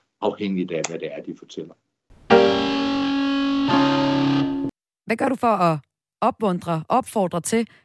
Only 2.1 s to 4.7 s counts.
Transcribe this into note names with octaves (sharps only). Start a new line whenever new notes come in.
G3 A#3 C#4 G4 G5
C#3 C#4 D#4 F4 A5